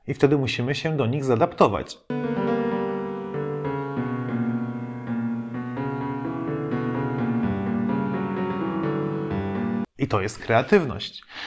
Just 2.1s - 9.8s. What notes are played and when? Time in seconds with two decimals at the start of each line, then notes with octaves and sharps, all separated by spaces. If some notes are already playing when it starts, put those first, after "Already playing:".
Already playing: D3 B3
2.24 A#3
2.36 G3
2.47 A#3
2.71 G3
3.34 D3
3.65 C#3
3.97 B2
4.29 A#2
5.07 A#2
5.54 B2
5.77 C#3
6.01 C#3
6.25 E3
6.47 D3
6.71 B2
6.95 C#3
7.18 A#2
7.43 G2
7.66 A#2
7.89 C#3
8.14 F#3
8.36 F#3
8.50 F#3
8.61 E3
8.83 D3
9.31 G2
9.55 A#2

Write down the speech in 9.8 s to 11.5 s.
I to jest kreatywność.